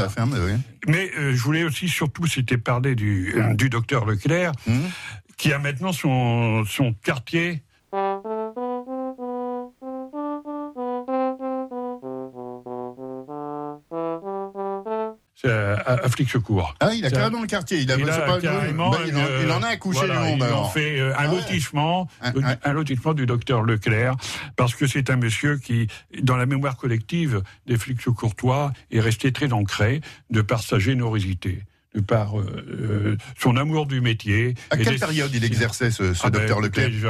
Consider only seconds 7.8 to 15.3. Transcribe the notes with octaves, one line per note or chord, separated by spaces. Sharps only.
G3
A3
B3
C4
B3
C4
D4
D4
B3
C4
C4
B3
C3
B2
B2
C3
D3
E3
G3
G3
A3